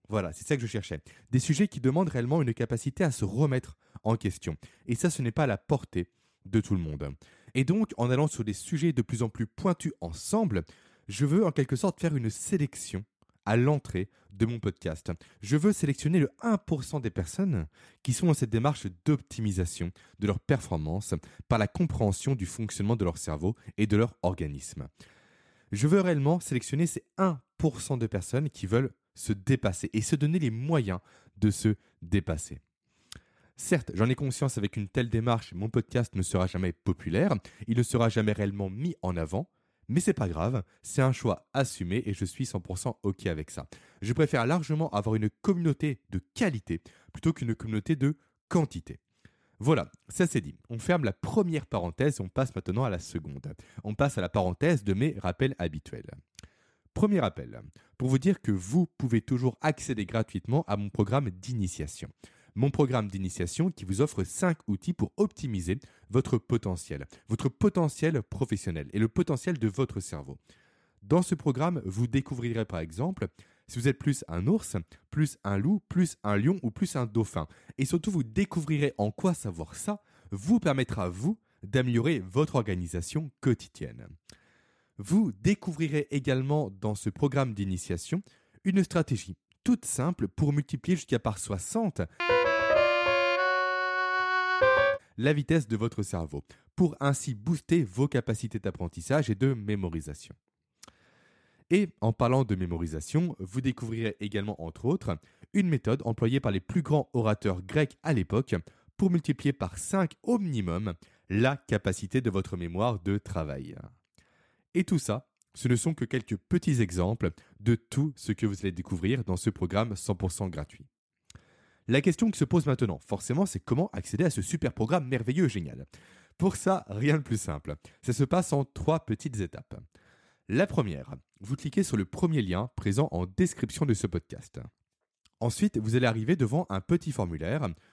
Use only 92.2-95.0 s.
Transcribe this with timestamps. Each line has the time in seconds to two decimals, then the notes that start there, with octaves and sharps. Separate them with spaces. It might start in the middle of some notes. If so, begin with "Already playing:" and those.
Already playing: F4
92.29 B4
92.44 E4 C#5
92.59 C#5
92.70 D#5
92.75 F4 D5
93.06 C#5
93.37 F#4
94.61 G4 C5
94.77 C#5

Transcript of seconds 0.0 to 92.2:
Voilà, c'est ça que je cherchais. Des sujets qui demandent réellement une capacité à se remettre en question. Et ça, ce n'est pas la portée de tout le monde. Et donc, en allant sur des sujets de plus en plus pointus ensemble, je veux en quelque sorte faire une sélection à l'entrée de mon podcast. Je veux sélectionner le 1% des personnes qui sont dans cette démarche d'optimisation de leur performance par la compréhension du fonctionnement de leur cerveau et de leur organisme. Je veux réellement sélectionner ces 1% de personnes qui veulent se dépasser et se donner les moyens de se dépasser. Certes, j'en ai conscience avec une telle démarche, mon podcast ne sera jamais populaire, il ne sera jamais réellement mis en avant, mais c'est pas grave, c'est un choix assumé et je suis 100% ok avec ça. Je préfère largement avoir une communauté de qualité plutôt qu'une communauté de quantité. Voilà, ça c'est dit. On ferme la première parenthèse et on passe maintenant à la seconde. On passe à la parenthèse de mes rappels habituels. Premier rappel, pour vous dire que vous pouvez toujours accéder gratuitement à mon programme d'initiation mon programme d'initiation qui vous offre 5 outils pour optimiser votre potentiel, votre potentiel professionnel et le potentiel de votre cerveau. Dans ce programme, vous découvrirez par exemple si vous êtes plus un ours, plus un loup, plus un lion ou plus un dauphin. Et surtout, vous découvrirez en quoi savoir ça vous permettra, vous, d'améliorer votre organisation quotidienne. Vous découvrirez également dans ce programme d'initiation une stratégie toute simple pour multiplier jusqu'à par 60